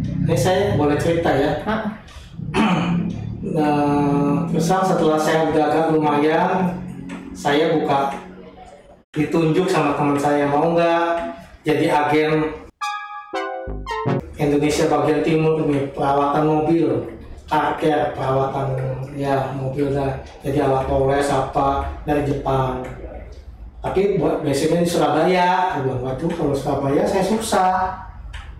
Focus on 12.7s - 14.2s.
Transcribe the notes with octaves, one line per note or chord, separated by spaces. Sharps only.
G#5 D6 D#6 G#6
E4 G4 C5 F#5
G#1
A4 A#5 C6
A#2 C#3 F3 F#3